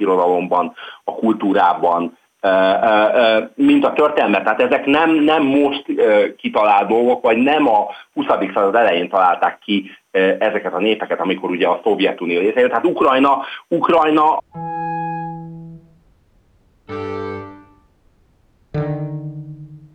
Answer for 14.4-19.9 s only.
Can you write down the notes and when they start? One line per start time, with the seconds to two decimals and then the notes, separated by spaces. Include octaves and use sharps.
14.54 E3 G#5
16.89 G2 D4 G4 A4
18.74 D3 D#3